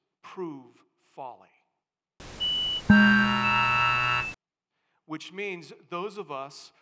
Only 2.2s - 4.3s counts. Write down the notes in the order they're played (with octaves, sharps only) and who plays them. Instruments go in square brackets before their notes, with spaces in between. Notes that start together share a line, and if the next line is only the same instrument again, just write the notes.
[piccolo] F#7
[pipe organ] B2 A#5 E6 [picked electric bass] G#3 [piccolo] G6
[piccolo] E7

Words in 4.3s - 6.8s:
Which means those of us